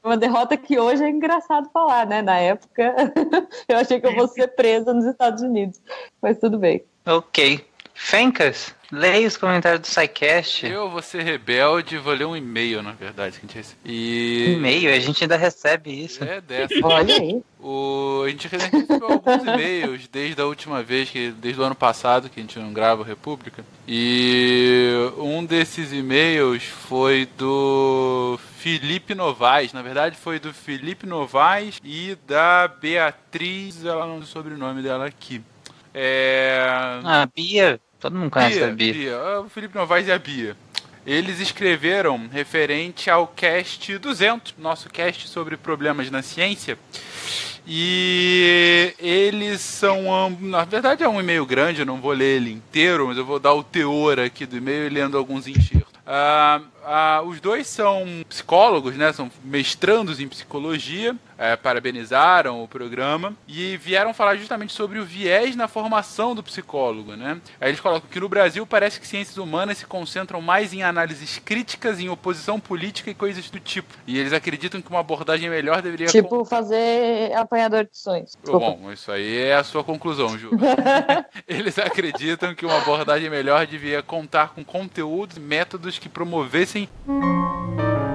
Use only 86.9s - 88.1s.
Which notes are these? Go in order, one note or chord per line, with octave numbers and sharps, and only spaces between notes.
C#4
F3 C6 C#6 A#6
A2
D#4 A4 D5
C#3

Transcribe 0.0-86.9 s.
Uma derrota que hoje é engraçado falar, né? Na época, eu achei que eu vou ser presa nos Estados Unidos, mas tudo bem. Ok. Fencas, leia os comentários do SciCast. Eu vou ser rebelde vou ler um e-mail, na verdade, que a gente recebeu. E. E-mail, a gente ainda recebe isso. É dessa. Olha aí. O, a gente recebeu alguns e-mails desde a última vez, que, desde o ano passado, que a gente não grava o República. E um desses e-mails foi do Felipe Novaes. Na verdade, foi do Felipe Novaes e da Beatriz, ela não o sobrenome dela aqui. É. Ah, Bia, todo mundo conhece Bia, a Bia. Bia, ah, o Felipe Novaes e a Bia. Eles escreveram referente ao cast 200, nosso cast sobre problemas na ciência. E eles são ambos. Na verdade, é um e-mail grande, eu não vou ler ele inteiro, mas eu vou dar o teor aqui do e-mail e lendo alguns enxertos. Ah, ah, os dois são psicólogos, né? São mestrandos em psicologia. é, parabenizaram o programa e vieram falar justamente sobre o viés na formação do psicólogo, né? Aí eles colocam que no Brasil parece que ciências humanas se concentram mais em análises críticas, em oposição política e coisas do tipo. E eles acreditam que uma abordagem melhor deveria Tipo, fazer apanhador de sonhos. Bom, isso aí é a sua conclusão, Ju. Eles acreditam que uma abordagem melhor devia contar com conteúdos e métodos que promovessem